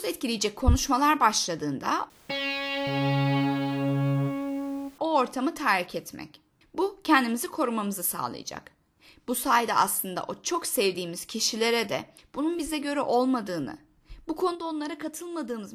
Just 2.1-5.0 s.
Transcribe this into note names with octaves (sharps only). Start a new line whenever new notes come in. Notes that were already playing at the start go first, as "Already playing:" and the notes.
C#4
C#3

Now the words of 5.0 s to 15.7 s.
o ortamı terk etmek. Bu kendimizi korumamızı sağlayacak. Bu sayede aslında o çok sevdiğimiz kişilere de bunun bize göre olmadığını, bu konuda onlara katılmadığımız